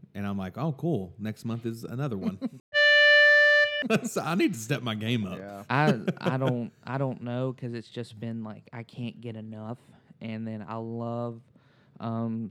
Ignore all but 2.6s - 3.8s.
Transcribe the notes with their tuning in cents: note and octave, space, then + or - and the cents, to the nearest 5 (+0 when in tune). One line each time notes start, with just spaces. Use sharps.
D5 +5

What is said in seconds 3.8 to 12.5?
so I need to step my game up. yeah. I I don't I don't know because it's just been like I can't get enough, and then I love, um.